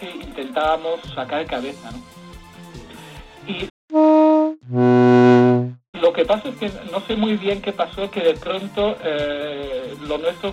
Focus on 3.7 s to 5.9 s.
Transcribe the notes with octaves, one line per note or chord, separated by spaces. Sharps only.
D#4
B2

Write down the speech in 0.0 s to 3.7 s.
intentábamos sacar cabeza, ¿no? Y